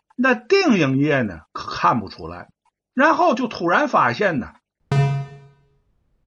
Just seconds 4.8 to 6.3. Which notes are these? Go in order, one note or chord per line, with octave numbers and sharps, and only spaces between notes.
C#3